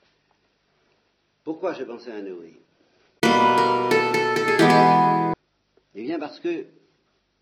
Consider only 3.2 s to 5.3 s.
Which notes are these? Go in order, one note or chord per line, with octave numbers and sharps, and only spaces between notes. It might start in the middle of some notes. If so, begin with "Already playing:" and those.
B2 G3 A#3 B4
A#4
A4
A4
A4
G#4
E3 G#3 B3 G4
G#4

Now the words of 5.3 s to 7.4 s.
Eh bien parce que